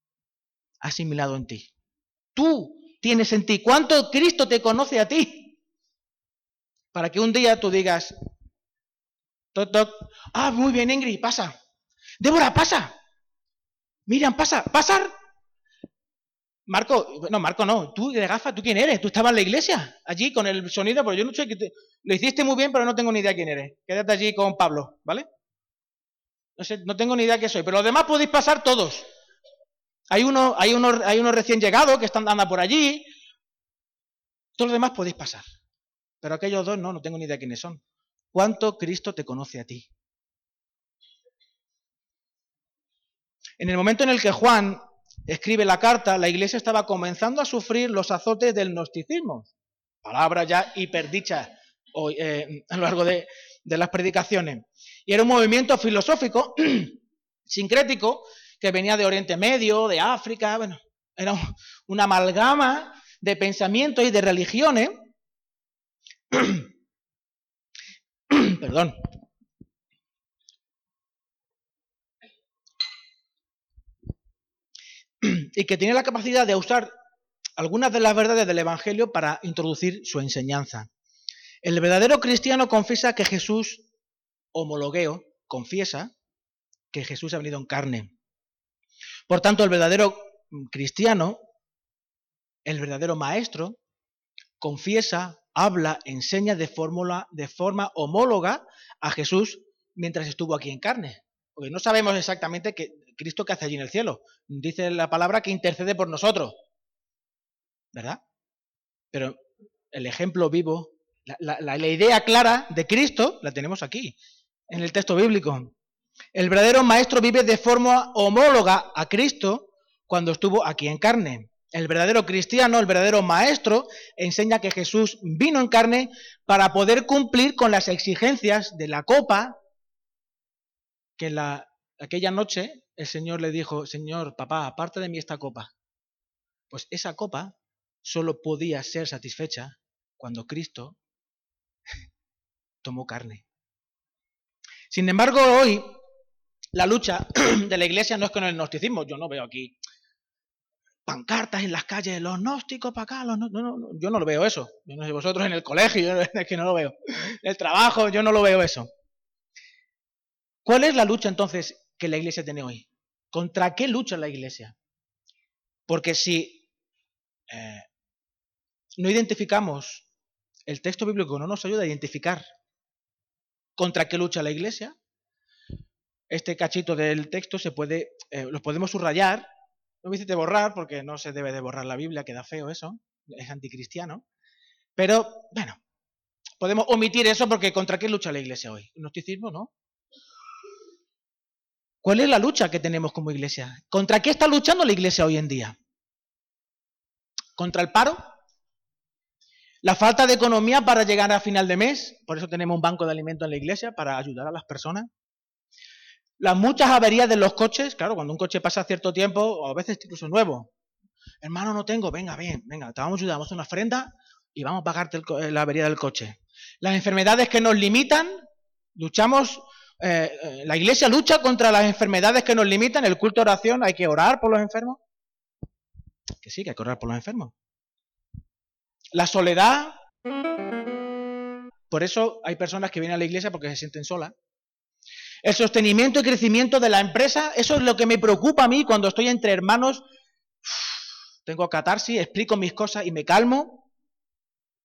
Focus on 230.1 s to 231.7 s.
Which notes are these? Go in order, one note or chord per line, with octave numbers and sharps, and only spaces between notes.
B3
C#4
E4
G3
A#3
B3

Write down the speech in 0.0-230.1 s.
asimilado en ti. Tú tienes en ti. ¿Cuánto Cristo te conoce a ti? Para que un día tú digas, toc, toc, ah, muy bien, Ingrid, pasa. Débora, pasa. Miriam, pasa, pasar. Marco, no, Marco no, tú de gafa, ¿tú quién eres? Tú estabas en la iglesia, allí con el sonido, pero yo no sé, que lo hiciste muy bien, pero no tengo ni idea quién eres. Quédate allí con Pablo, ¿vale? No sé, no tengo ni idea qué soy, pero los demás podéis pasar todos. Hay uno, hay uno, hay unos recién llegados que están andando por allí. Todos los demás podéis pasar. Pero aquellos dos no, no tengo ni idea quiénes son. ¿Cuánto Cristo te conoce a ti? En el momento en el que Juan escribe la carta, la iglesia estaba comenzando a sufrir los azotes del gnosticismo. Palabra ya hiperdicha eh, a lo largo de las predicaciones. Y era un movimiento filosófico, sincrético, que venía de Oriente Medio, de África, bueno, era una amalgama de pensamientos y de religiones. Perdón. y que tenía la capacidad de usar algunas de las verdades del Evangelio para introducir su enseñanza. El verdadero cristiano confiesa que Jesús homologueo, confiesa que Jesús ha venido en carne. Por tanto, el verdadero cristiano, el verdadero maestro, confiesa, habla, enseña de, fórmula, de forma homóloga a Jesús mientras estuvo aquí en carne. Porque no sabemos exactamente que Cristo que hace allí en el cielo. Dice la palabra que intercede por nosotros. ¿Verdad? Pero el ejemplo vivo, la, la idea clara de Cristo la tenemos aquí en el texto bíblico. El verdadero maestro vive de forma homóloga a Cristo cuando estuvo aquí en carne. El verdadero cristiano, el verdadero maestro, enseña que Jesús vino en carne para poder cumplir con las exigencias de la copa que la, aquella noche el Señor le dijo, Señor, papá, aparte de mí esta copa. Pues esa copa solo podía ser satisfecha cuando Cristo tomó carne. Sin embargo, hoy La lucha de la iglesia no es con el gnosticismo. Yo no veo aquí pancartas en las calles, los gnósticos para acá, los no, no, no, yo no lo veo eso. Yo no sé vosotros en el colegio, es que no lo veo. En el trabajo, yo no lo veo eso. ¿Cuál es la lucha entonces que la iglesia tiene hoy? ¿Contra qué lucha la iglesia? Porque si eh, no identificamos, el texto bíblico no nos ayuda a identificar contra qué lucha la iglesia, este cachito del texto se puede, eh, los podemos subrayar no me hiciste borrar porque no se debe de borrar la Biblia, queda feo eso, es anticristiano. Pero, bueno, podemos omitir eso porque ¿contra qué lucha la iglesia hoy? ¿Gnosticismo, no? ¿Cuál es la lucha que tenemos como iglesia? ¿Contra qué está luchando la iglesia hoy en día? ¿Contra el paro? ¿La falta de economía para llegar a final de mes? Por eso tenemos un banco de alimentos en la iglesia, para ayudar a las personas. Las muchas averías de los coches, claro, cuando un coche pasa cierto tiempo, o a veces incluso nuevo. Hermano, no tengo, venga, bien, venga, te vamos a ayudar, vamos a una ofrenda y vamos a pagarte eh, la avería del coche. Las enfermedades que nos limitan, luchamos, eh, eh, la iglesia lucha contra las enfermedades que nos limitan, el culto de oración, hay que orar por los enfermos. Que sí, que hay que orar por los enfermos. La soledad,